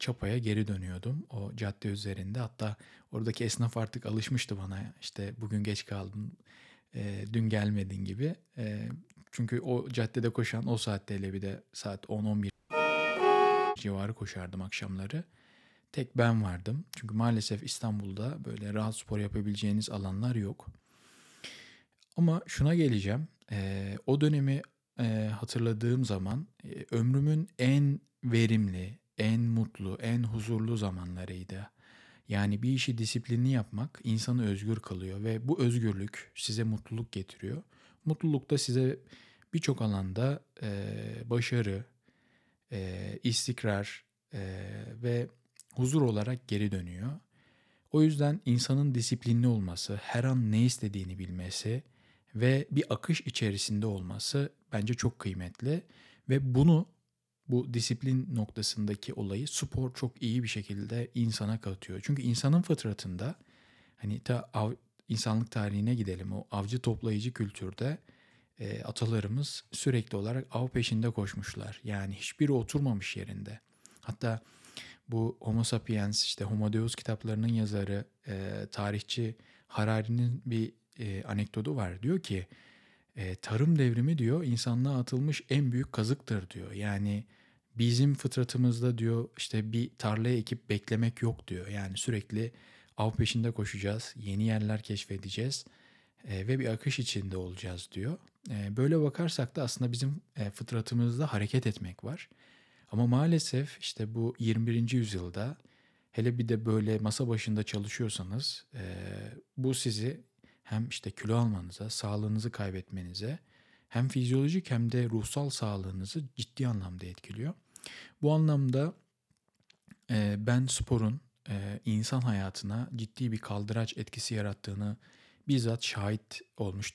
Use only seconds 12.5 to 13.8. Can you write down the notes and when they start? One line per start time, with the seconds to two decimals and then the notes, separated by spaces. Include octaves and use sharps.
12.72 A#4 D#5
13.19 F#4 G#4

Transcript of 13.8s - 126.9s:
civarı koşardım akşamları. Tek ben vardım. Çünkü maalesef İstanbul'da böyle rahat spor yapabileceğiniz alanlar yok. Ama şuna geleceğim. E, o dönemi e, hatırladığım zaman e, ömrümün en verimli, en mutlu, en huzurlu zamanlarıydı. Yani bir işi disiplinli yapmak insanı özgür kılıyor ve bu özgürlük size mutluluk getiriyor. Mutluluk da size birçok alanda e, başarı, e, istikrar e, ve huzur olarak geri dönüyor. O yüzden insanın disiplinli olması, her an ne istediğini bilmesi ve bir akış içerisinde olması bence çok kıymetli ve bunu bu disiplin noktasındaki olayı spor çok iyi bir şekilde insana katıyor. Çünkü insanın fıtratında hani ta av, insanlık tarihine gidelim o avcı toplayıcı kültürde e, atalarımız sürekli olarak av peşinde koşmuşlar. Yani hiçbiri oturmamış yerinde. Hatta bu Homo sapiens işte Homo Deus kitaplarının yazarı e, tarihçi Harari'nin bir e, anekdotu var. Diyor ki e, tarım devrimi diyor insanlığa atılmış en büyük kazıktır diyor. Yani bizim fıtratımızda diyor işte bir tarlaya ekip beklemek yok diyor. Yani sürekli av peşinde koşacağız, yeni yerler keşfedeceğiz e, ve bir akış içinde olacağız diyor. E, böyle bakarsak da aslında bizim e, fıtratımızda hareket etmek var. Ama maalesef işte bu 21. yüzyılda hele bir de böyle masa başında çalışıyorsanız e, bu sizi hem işte kilo almanıza, sağlığınızı kaybetmenize hem fizyolojik hem de ruhsal sağlığınızı ciddi anlamda etkiliyor. Bu anlamda e, ben sporun e, insan hayatına ciddi bir kaldıraç etkisi yarattığını bizzat şahit olmuş,